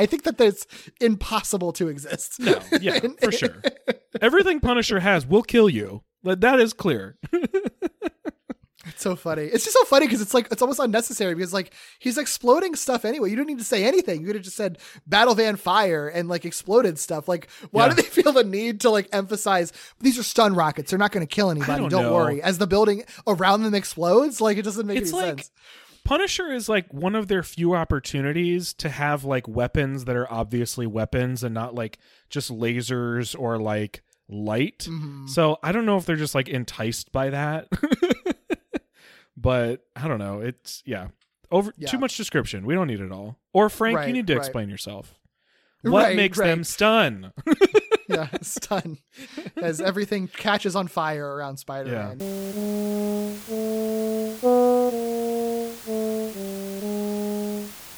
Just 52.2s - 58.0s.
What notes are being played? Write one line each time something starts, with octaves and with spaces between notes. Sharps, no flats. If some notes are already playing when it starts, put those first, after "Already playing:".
Already playing: G3
G#3
A3
B3
A#3
A3
G3
G#3